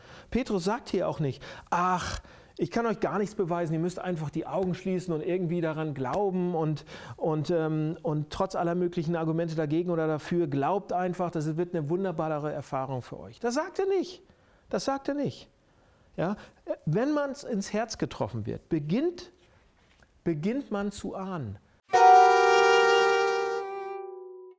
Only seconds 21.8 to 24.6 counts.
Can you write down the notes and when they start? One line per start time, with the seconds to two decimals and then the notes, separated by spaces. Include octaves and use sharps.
21.93 F#4 G4 A#4 B4 A#5